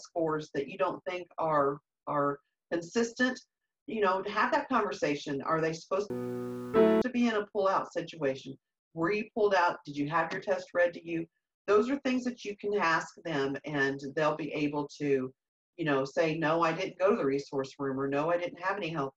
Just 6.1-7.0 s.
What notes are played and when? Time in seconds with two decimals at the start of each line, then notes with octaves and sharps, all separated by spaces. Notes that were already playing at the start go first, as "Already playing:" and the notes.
Already playing: B2 F#3 B3
6.74 F#3 A3 E4 A4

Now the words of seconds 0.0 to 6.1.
scores that you don't think are are consistent, you know, have that conversation. Are they supposed